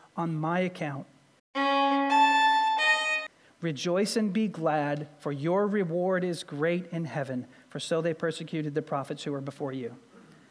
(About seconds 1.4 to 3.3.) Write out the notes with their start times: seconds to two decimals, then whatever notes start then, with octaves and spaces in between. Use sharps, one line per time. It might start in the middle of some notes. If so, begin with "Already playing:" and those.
1.55 C#4
2.10 A5
2.79 D#5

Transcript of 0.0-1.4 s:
on my account.